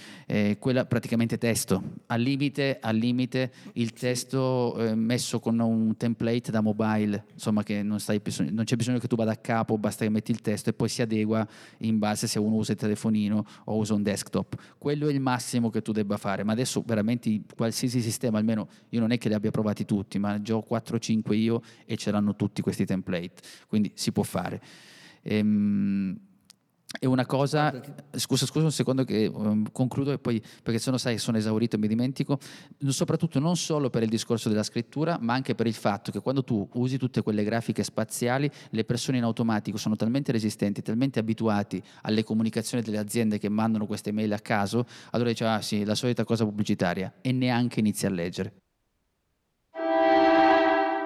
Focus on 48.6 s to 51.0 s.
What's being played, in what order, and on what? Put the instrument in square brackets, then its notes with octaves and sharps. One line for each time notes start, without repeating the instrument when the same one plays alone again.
[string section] D#4 E4 G4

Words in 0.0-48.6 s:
eh, quella praticamente testo, al limite, al limite il testo eh, messo con un template da mobile, insomma che non, stai, non c'è bisogno che tu vada a capo, basta che metti il testo e poi si adegua in base se uno usa il telefonino o usa un desktop. Quello è il massimo che tu debba fare, ma adesso veramente qualsiasi sistema, almeno io non è che li abbia provati tutti, ma già ho 4-5 io e ce l'hanno tutti questi template, quindi si può fare. Ehm, e una cosa, scusa, scusa un secondo che um, concludo e poi, perché se no sai sono esaurito e mi dimentico, soprattutto non solo per il discorso della scrittura, ma anche per il fatto che quando tu usi tutte quelle grafiche spaziali, le persone in automatico sono talmente resistenti, talmente abituati alle comunicazioni delle aziende che mandano queste mail a caso, allora dice, ah sì, la solita cosa pubblicitaria, e neanche inizi a leggere.